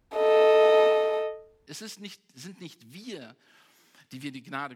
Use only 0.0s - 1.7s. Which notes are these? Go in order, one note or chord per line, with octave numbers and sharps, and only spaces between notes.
A4 D#5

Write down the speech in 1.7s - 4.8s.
Es ist nicht, sind nicht wir, die wir die Gnade